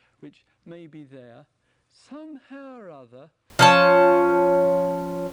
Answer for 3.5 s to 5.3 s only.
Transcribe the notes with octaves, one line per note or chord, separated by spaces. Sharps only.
F3 C#4 A5